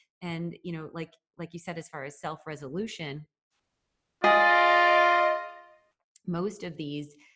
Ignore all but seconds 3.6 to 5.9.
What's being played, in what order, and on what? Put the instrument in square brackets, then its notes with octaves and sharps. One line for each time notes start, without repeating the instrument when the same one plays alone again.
[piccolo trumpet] F4 [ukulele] G#4 [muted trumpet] D5 [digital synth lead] D#5